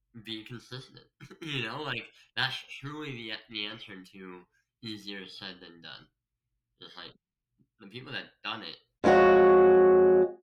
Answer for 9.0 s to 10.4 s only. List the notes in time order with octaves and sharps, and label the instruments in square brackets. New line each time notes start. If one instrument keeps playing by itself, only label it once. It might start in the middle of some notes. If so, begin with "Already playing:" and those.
[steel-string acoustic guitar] F2 G#3 D#4 F#4 C#5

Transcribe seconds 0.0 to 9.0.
be consistent. you know, like that's truly the the answer to easier said than done. Just like the people that done it